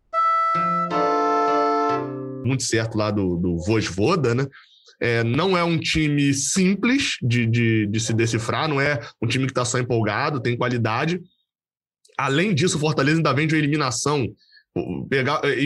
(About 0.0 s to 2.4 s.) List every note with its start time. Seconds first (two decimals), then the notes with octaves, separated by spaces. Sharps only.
0.13 E5
0.55 F3
0.90 B3 D4 D#4 F4 A4
1.47 D4
1.89 C3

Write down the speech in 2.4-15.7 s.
muito certo lá do, do Vojvoda, né? É, não é um time simples de, de, de se decifrar, não é um time que está só empolgado, tem qualidade, Além disso, o Fortaleza ainda vem de uma eliminação. Pegar,